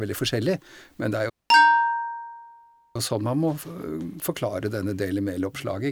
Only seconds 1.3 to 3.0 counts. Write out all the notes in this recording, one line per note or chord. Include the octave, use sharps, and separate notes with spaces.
A#5 G6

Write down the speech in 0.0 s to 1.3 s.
er veldig forskjellig, men det er